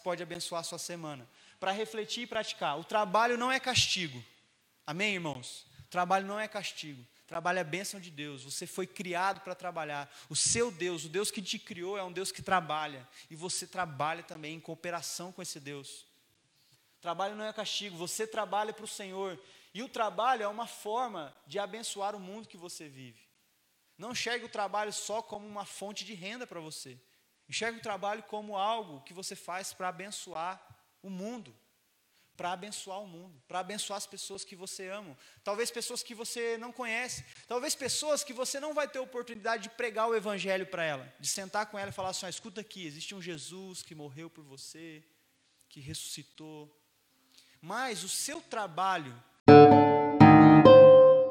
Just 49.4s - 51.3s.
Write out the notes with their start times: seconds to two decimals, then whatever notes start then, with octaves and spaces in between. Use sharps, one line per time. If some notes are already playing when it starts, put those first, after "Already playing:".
49.48 D3
49.71 D4
50.20 D2 D#3
50.65 C5